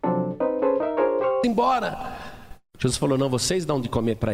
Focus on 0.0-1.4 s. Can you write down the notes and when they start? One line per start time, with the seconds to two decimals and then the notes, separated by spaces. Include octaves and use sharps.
0.04 C3 F3 F#3 C4 D4 A4
0.40 C4 D#4 B4
0.62 C#4 G#4 A4 B4 C5
0.80 D#4 A#4 E5
0.97 D4 F4 G#4 A#4 C5 C#5
1.21 G4 C5 G5 C#6 F6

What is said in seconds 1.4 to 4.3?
embora. Jesus falou: Não, vocês dão de comer para